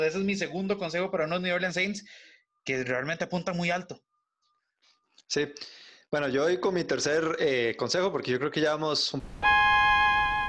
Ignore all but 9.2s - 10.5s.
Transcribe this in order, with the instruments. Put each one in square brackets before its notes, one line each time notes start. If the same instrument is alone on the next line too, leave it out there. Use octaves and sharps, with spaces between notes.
[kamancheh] G#5 C6